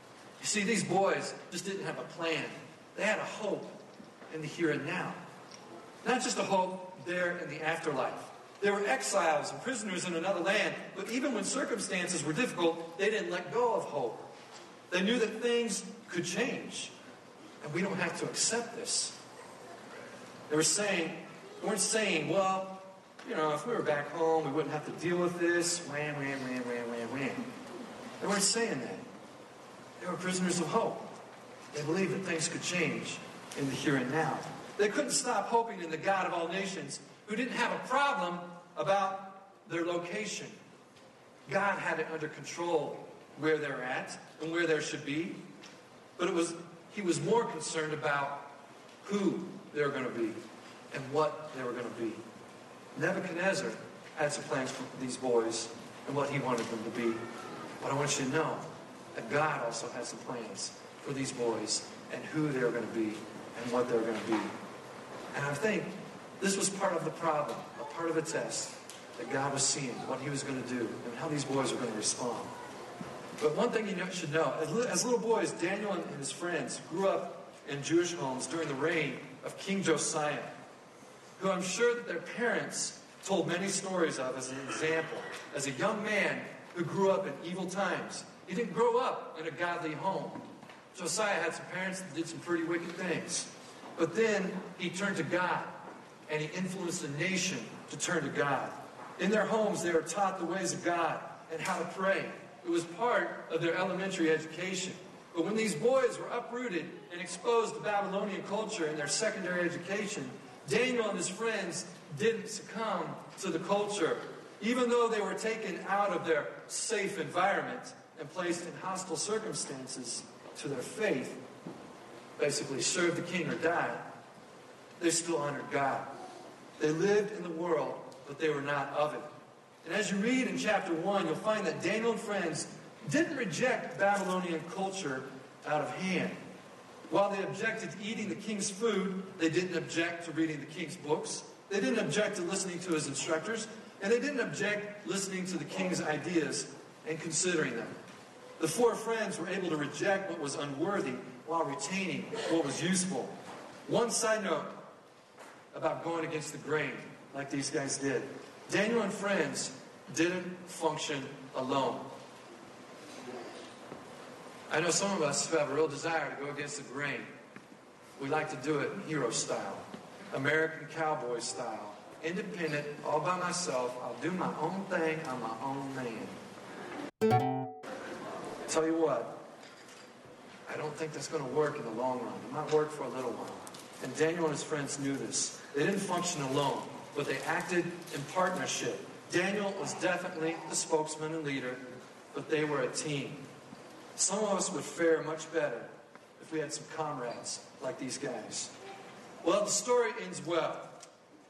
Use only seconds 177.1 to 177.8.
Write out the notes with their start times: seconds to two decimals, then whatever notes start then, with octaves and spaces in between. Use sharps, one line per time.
177.21 A3
177.30 B2
177.40 C3